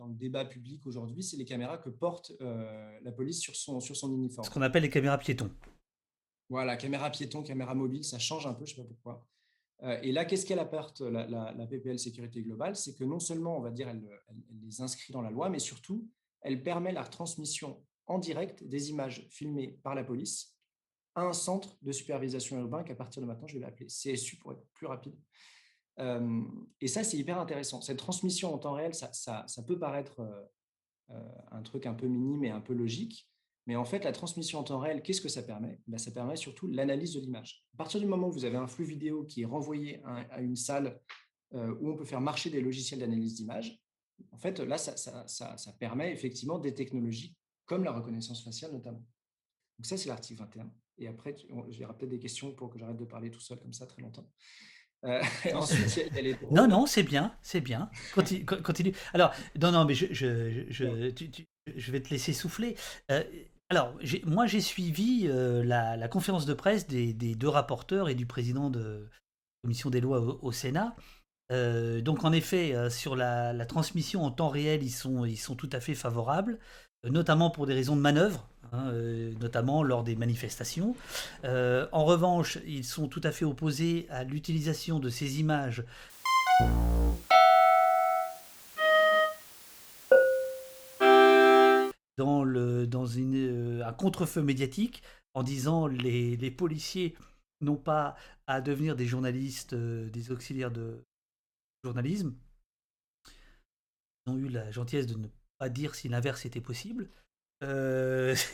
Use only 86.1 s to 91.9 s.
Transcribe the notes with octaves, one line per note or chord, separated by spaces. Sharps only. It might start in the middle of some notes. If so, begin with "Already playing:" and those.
C6
F#5
A#1
E5 F#5 E6
D#5
C5
C4 E4 G4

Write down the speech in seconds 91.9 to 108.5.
dans, euh, un contre-feu médiatique, en disant les, les policiers n'ont pas à devenir des journalistes, des auxiliaires de journalisme. Ils ont eu la gentillesse de ne pas dire si l'inverse était possible. Euh,